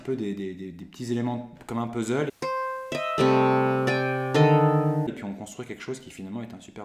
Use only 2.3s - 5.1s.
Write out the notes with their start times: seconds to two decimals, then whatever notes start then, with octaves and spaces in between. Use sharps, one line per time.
2.42 C5
2.92 D#5 E5
3.18 C3 G3 A3
3.87 D5 G5 G#5
4.34 D3 D#3 A4 D#5